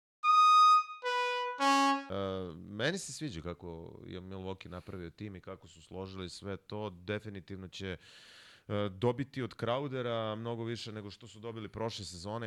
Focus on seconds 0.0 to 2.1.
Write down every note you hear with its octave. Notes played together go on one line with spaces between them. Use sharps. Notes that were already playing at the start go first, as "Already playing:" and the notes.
D#6
B4
C#4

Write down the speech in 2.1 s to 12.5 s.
meni se sviđa kako je Milwaukee napravio tim i kako su složili sve to. Definitivno će uh, dobiti od Crowdera mnogo više nego što su dobili prošle sezone.